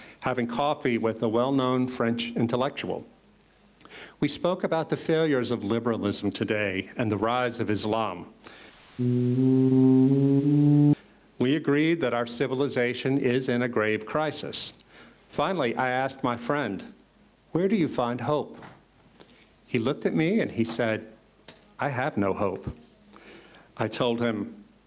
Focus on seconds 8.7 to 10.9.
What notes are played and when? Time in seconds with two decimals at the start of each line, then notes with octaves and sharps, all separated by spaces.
8.99 B2
9.35 C3
9.71 C3
10.07 C#3
10.43 D3